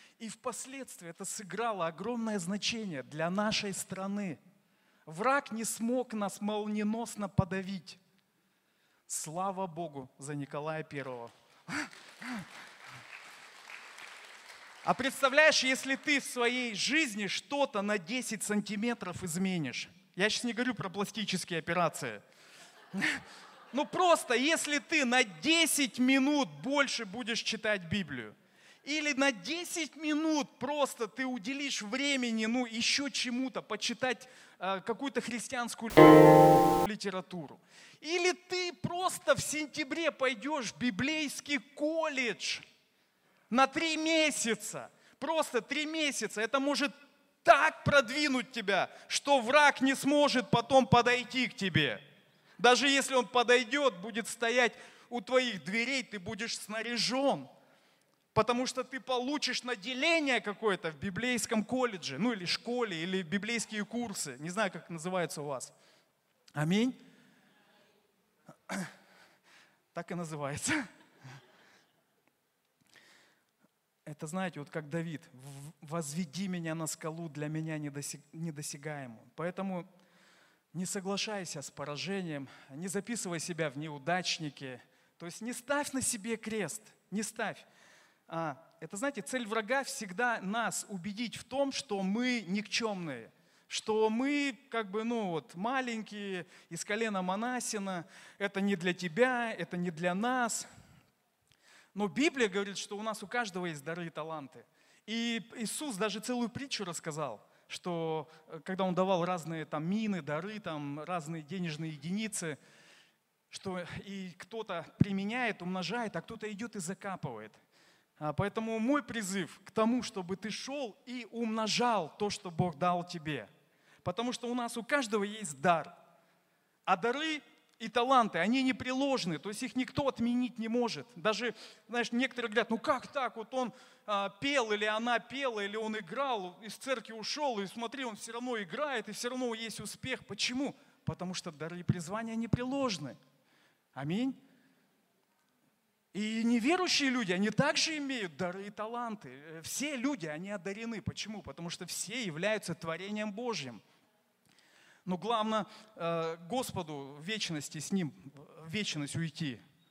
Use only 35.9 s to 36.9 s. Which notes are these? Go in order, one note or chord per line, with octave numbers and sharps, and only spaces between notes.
D#3 F3 C4 A4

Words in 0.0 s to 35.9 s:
и впоследствии это сыграло огромное значение для нашей страны. Враг не смог нас молниеносно подавить. Слава Богу за Николая Первого. А представляешь, если ты в своей жизни что-то на 10 сантиметров изменишь, я сейчас не говорю про пластические операции, ну просто, если ты на 10 минут больше будешь читать Библию, или на 10 минут просто ты уделишь времени, ну, еще чему-то, почитать э, какую-то христианскую